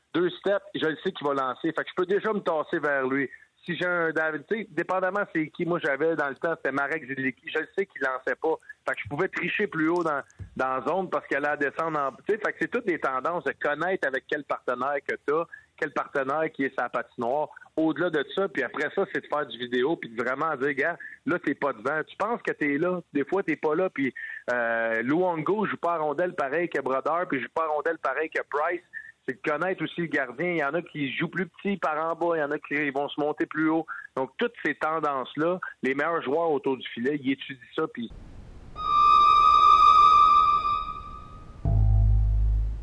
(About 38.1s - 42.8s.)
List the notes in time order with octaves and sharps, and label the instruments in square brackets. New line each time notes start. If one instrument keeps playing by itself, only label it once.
[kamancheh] D6 D#6
[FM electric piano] G#1